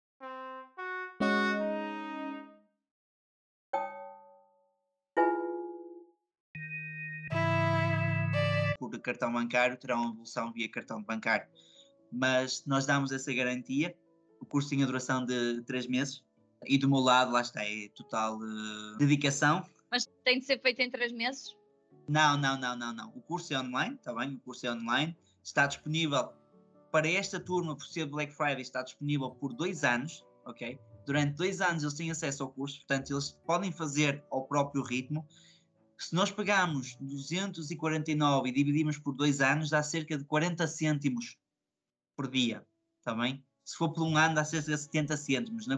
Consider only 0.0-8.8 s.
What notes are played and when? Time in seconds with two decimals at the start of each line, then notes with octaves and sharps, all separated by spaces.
0.22 C4
0.78 F#4
1.20 G#3 C#4 F#4 D#5
1.61 D#4
3.73 C#5 G5 A5 D#6
5.17 E4 F4 G#4 B4 E5 G#5
6.55 D#3
7.32 G#2 C#3 E3 E4
8.33 D5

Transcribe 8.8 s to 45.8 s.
por cartão bancário, terão a devolução via cartão bancário. Mas nós damos essa garantia, o curso tem a duração de três meses, e do meu lado, lá está, é total uh, dedicação. Mas tem de ser feito em três meses? Não, não, não, não, não. O curso é online, está bem? O curso é online, está disponível para esta turma, por ser Black Friday, está disponível por dois anos, ok? Durante dois anos eles têm acesso ao curso, portanto eles podem fazer ao próprio ritmo. Se nós pegarmos 249 e dividimos por dois anos, dá cerca de 40 cêntimos por dia, está bem? Se for por um ano, dá cerca de 70 cêntimos, não